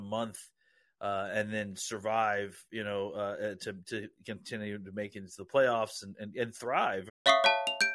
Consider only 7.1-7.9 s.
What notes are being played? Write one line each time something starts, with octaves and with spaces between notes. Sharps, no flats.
C#5 E5 F5 C#6 D#6 C7
C#5 F5 A5
F7
G6 D7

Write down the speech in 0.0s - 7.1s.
a month uh, and then survive, you know, uh, to to continue to make it into the playoffs and, and, and thrive.